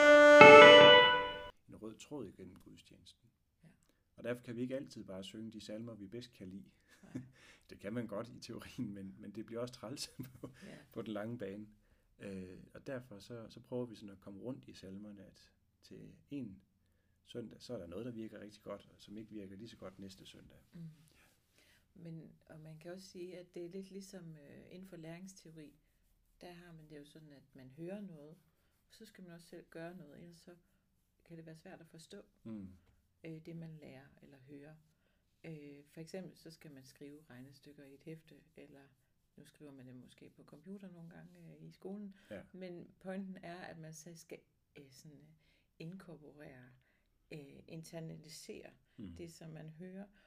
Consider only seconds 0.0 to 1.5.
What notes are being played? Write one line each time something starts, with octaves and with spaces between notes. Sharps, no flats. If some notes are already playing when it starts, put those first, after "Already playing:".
Already playing: D4
A4
B4
B4